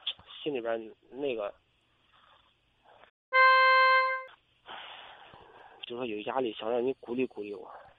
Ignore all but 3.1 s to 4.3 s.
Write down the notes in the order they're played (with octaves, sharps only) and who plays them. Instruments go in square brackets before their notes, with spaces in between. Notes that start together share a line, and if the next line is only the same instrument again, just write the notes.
[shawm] C5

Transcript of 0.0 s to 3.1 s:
心里边那个，